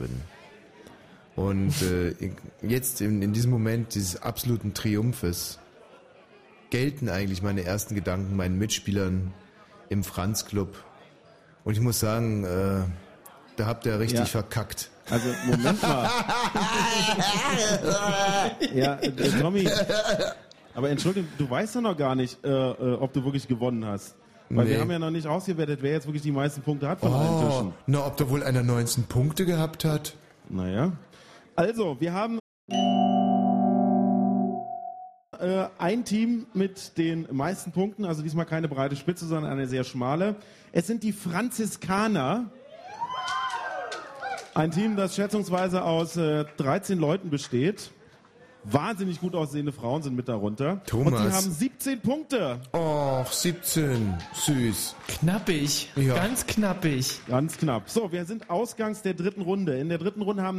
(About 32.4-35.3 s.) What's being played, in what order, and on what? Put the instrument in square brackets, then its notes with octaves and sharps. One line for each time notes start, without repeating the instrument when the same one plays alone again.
[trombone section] B2 G3 [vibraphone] F5 F#5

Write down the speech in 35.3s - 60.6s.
äh, ein Team mit den meisten Punkten, also diesmal keine breite Spitze, sondern eine sehr schmale. Es sind die Franziskaner. Ein Team, das schätzungsweise aus äh, 13 Leuten besteht. Wahnsinnig gut aussehende Frauen sind mit darunter. Und Thomas. die haben 17 Punkte. Och, 17. Süß. Knappig. Ja. Ganz knappig. Ganz knapp. So, wir sind ausgangs der dritten Runde. In der dritten Runde haben